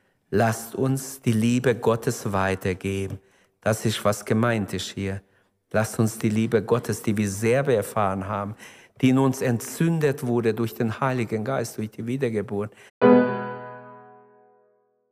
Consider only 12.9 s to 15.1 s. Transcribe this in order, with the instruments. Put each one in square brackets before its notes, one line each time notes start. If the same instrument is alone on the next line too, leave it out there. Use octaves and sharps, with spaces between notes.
[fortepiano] B2 G#3 B3 B4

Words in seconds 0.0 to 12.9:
Lasst uns die Liebe Gottes weitergeben. Das ist, was gemeint ist hier. Lasst uns die Liebe Gottes, die wir selber erfahren haben, die in uns entzündet wurde durch den Heiligen Geist, durch die Wiedergeburt.